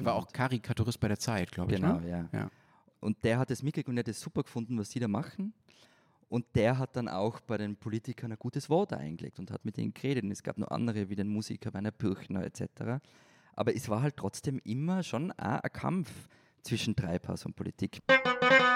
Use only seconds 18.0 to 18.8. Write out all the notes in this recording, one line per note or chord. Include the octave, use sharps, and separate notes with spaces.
C4
B3
B3
C4
B3